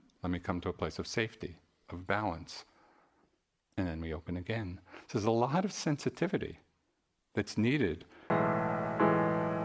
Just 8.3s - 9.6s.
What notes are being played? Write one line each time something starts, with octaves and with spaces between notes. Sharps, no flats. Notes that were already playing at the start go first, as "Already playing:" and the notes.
Already playing: B1 A2 E3 G#3
A2 E3 G#3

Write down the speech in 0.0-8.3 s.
Let me come to a place of safety, of balance. And then we open again. So there's a lot of sensitivity that's needed